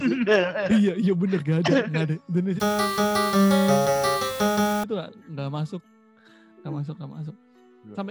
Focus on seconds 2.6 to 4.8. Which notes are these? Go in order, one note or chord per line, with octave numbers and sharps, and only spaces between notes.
G#3
G4
G#3
G4
G3
C#4
C#3
C#3
G4
C4
G#3
G#3